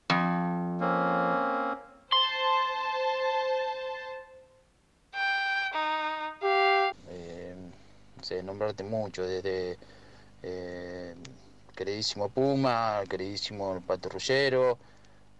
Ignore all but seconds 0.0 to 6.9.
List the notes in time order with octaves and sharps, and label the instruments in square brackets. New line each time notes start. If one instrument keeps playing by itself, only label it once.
[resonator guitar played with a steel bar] F2
[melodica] A#3 C4 C#4
[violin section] C5 A5 [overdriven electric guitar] C6
[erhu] G5
D#4
[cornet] G4 [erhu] F5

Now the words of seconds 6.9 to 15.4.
Eh, sé, nombrarte mucho, desde eh, queridísimo Puma, queridísimo el Pato Rullero,